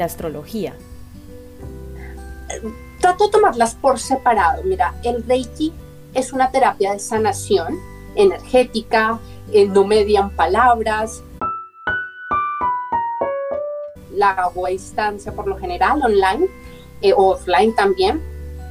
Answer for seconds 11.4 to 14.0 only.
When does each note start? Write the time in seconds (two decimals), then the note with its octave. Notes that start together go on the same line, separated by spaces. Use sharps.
11.41 E6
11.87 F#6
12.31 D6
12.61 B5
12.92 A#5
13.21 C#5
13.51 D5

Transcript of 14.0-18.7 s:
la hago a distancia por lo general, online eh, o offline también.